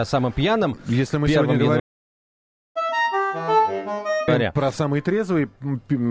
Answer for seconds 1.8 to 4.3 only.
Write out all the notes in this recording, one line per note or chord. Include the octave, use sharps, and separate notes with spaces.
E5
A#5
G4
E3
A4
G2
G#3
D#5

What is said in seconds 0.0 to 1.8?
о самом пьяном. Если мы сегодня января.